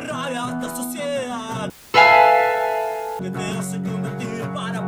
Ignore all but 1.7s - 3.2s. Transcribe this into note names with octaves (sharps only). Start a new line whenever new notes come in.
A4 B4 E5 F5 G#5 A5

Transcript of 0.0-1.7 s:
rabia a esta sociedad